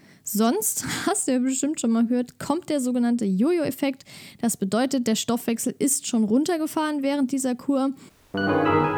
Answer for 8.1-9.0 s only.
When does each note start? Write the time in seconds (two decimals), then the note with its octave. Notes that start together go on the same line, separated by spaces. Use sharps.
8.34 G2 F#6
8.46 D#3 C#4 F4 G#4 B4 C#5
8.65 G1 D#3 G#4 A#4 B5 E6
8.84 G#5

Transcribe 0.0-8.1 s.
Sonst, hast du ja bestimmt schon mal gehört, kommt der sogenannte Jojo-Effekt. Das bedeutet, der Stoffwechsel ist schon runtergefahren während dieser Kur,